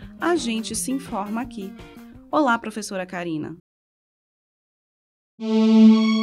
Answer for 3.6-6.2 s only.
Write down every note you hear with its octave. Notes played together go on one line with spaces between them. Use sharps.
A3
C#6